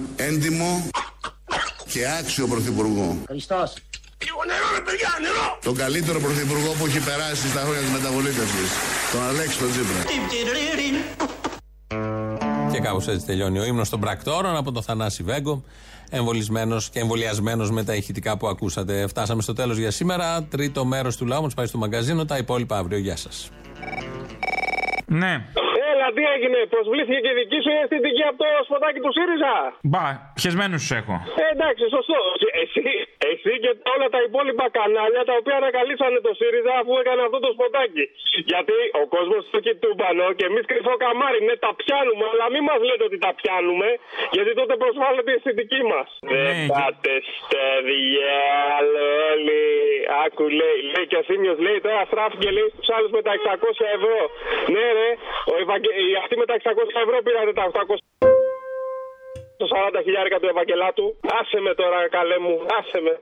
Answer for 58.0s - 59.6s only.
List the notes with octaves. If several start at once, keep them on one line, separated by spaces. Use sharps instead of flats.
C5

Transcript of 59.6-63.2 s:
840 χιλιάρικα του Ευαγγελάτου. Άσε με τώρα, καλέ μου, άσε με.